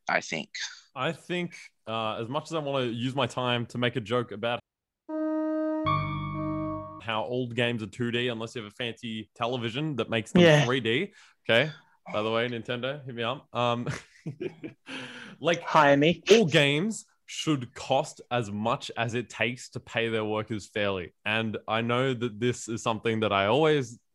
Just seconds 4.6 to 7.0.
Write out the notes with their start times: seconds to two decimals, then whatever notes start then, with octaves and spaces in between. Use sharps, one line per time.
5.09 D#4
5.85 G1 C#6 D6
6.35 D#4